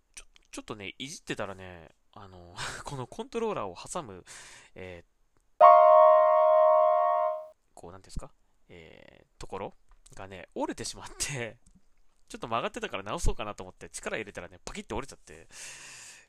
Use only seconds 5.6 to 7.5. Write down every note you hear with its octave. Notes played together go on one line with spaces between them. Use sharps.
D#5 F5 A#5 C6 C#6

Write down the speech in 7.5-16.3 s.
こう、なんですか、えー、ところがね、折れてしまってちょっと曲がってたから直そうかなと思って力入れたらね、パキッと折れちゃって、